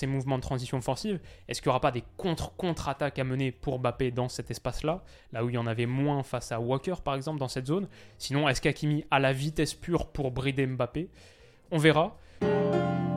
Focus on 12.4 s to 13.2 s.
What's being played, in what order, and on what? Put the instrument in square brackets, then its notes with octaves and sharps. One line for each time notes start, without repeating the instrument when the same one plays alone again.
[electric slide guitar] F2 C3 G3 D4 G4 [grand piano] G#3
[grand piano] F4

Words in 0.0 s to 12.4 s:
ses mouvements de transition offensive, est-ce qu'il n'y aura pas des contre-contre-attaques à mener pour Bappé dans cet espace-là, là où il y en avait moins face à Walker par exemple dans cette zone? Sinon, est-ce qu'Hakimi a la vitesse pure pour brider Mbappé? On verra.